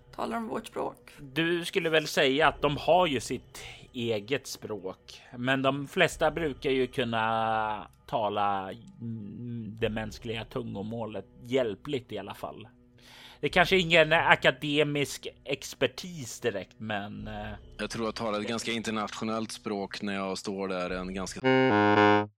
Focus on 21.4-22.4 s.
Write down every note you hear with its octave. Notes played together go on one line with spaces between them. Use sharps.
C3
G#2
G#2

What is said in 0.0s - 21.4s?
Talar de vårt språk? Du skulle väl säga att de har ju sitt eget språk, men de flesta brukar ju kunna tala det mänskliga tungomålet hjälpligt i alla fall. Det kanske är ingen akademisk expertis direkt, men. Eh, jag tror jag talar ett ganska internationellt språk när jag står där, en ganska